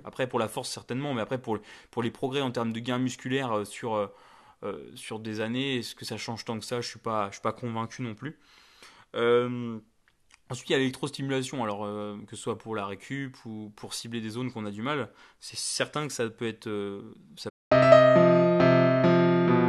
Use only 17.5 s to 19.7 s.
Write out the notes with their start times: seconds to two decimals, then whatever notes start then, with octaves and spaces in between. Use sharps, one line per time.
17.71 C3 D#5
17.82 E5
17.92 D#5
18.16 F3
18.60 C3
19.04 F3
19.48 B2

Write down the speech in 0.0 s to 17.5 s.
Après, pour la force, certainement, mais après, pour, pour les progrès en termes de gains musculaires euh, sur, sur des années, est-ce que ça change tant que ça? Je suis pas, je suis pas convaincu non plus. Euh, Ensuite, il y a l'électrostimulation, alors euh, que ce soit pour la récup ou pour cibler des zones qu'on a du mal, c'est certain que ça peut être, euh, ça